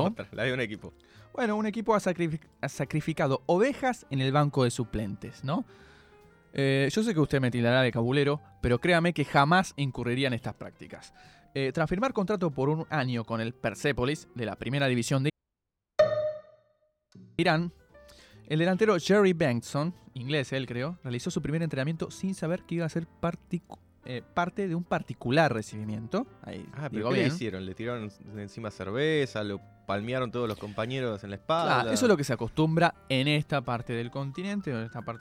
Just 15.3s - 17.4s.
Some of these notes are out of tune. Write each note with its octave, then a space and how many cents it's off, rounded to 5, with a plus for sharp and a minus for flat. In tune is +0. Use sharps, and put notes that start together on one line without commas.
D#5 -35